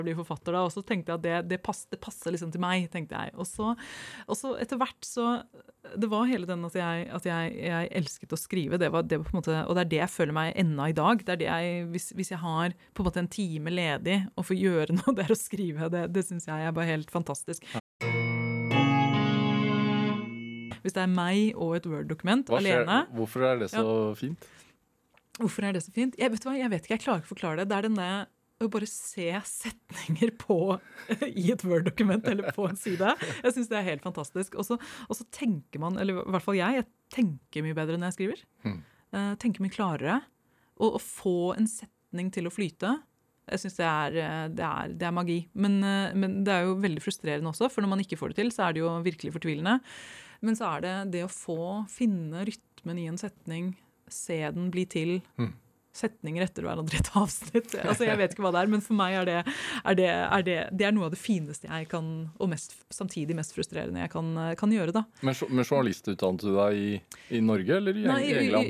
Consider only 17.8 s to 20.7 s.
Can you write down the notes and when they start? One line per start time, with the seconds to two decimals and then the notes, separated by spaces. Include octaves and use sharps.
18.01 A#2 E3 A#3 C#7
18.71 C#3 G#4 E7 F#7
19.13 G#3